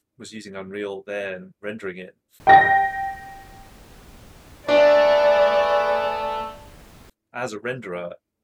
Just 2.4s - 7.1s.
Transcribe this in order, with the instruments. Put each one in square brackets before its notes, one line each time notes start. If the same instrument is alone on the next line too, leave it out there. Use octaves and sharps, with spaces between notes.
[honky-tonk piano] G5 A#6
[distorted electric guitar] A3 [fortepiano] D4 [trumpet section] G#4 B4 [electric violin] D5